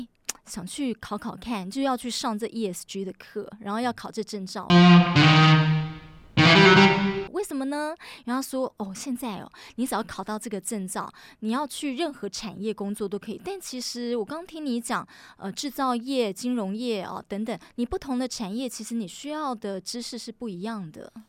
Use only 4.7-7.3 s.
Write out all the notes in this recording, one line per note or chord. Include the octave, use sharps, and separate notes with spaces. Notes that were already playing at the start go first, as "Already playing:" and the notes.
Already playing: F3
D3
D#3
D#3
E3
G3
F#3
G3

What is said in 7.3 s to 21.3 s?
为什么呢？然后说哦，现在哦，你只要考到这个证照，你要去任何产业工作都可以。但其实我刚刚听你讲，呃，制造业、金融业哦等等，你不同的产业，其实你需要的知识是不一样的。